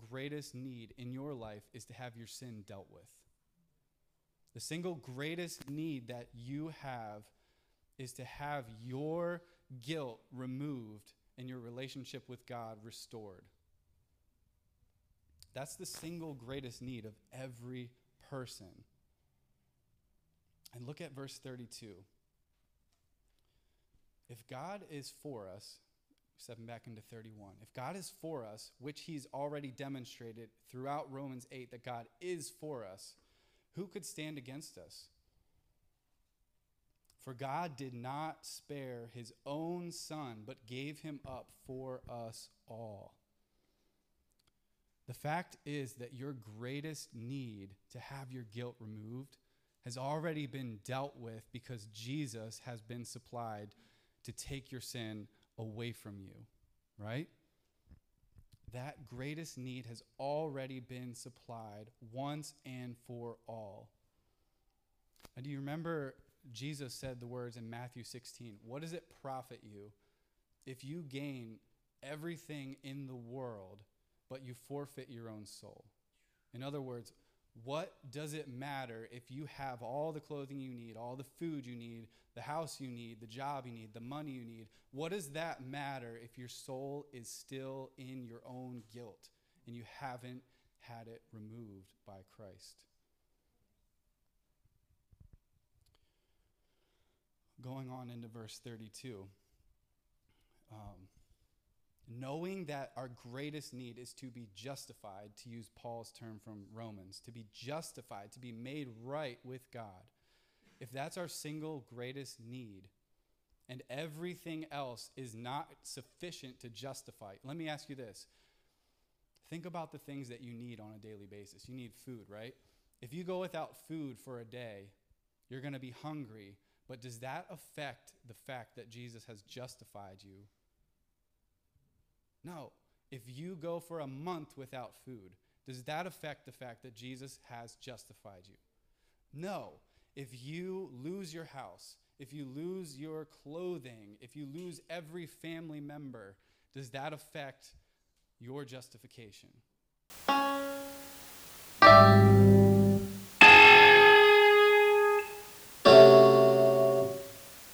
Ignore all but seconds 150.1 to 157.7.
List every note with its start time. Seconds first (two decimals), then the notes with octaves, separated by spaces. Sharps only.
150.28 C#4
151.82 G#1 G3 G4 D5 E5
153.42 G#4 A5
155.85 C3 F#3 A3 C#4 A4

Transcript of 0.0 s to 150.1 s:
greatest need in your life is to have your sin dealt with. The single greatest need that you have is to have your guilt removed and your relationship with God restored. That's the single greatest need of every person. And look at verse 32. If God is for us, stepping back into 31, if God is for us, which he's already demonstrated throughout Romans 8 that God is for us, who could stand against us? For God did not spare his own son, but gave him up for us all. The fact is that your greatest need to have your guilt removed has already been dealt with because Jesus has been supplied to take your sin away from you, right? That greatest need has already been supplied once and for all. And do you remember Jesus said the words in Matthew 16 What does it profit you if you gain everything in the world, but you forfeit your own soul? In other words, what does it matter if you have all the clothing you need, all the food you need, the house you need, the job you need, the money you need? What does that matter if your soul is still in your own guilt and you haven't had it removed by Christ? Going on into verse 32. Um, knowing that our greatest need is to be justified, to use Paul's term from Romans, to be justified, to be made right with God. If that's our single greatest need, and everything else is not sufficient to justify, let me ask you this. Think about the things that you need on a daily basis. You need food, right? If you go without food for a day, you're going to be hungry. But does that affect the fact that Jesus has justified you no. If you go for a month without food, does that affect the fact that Jesus has justified you? No. If you lose your house, if you lose your clothing, if you lose every family member, does that affect your justification?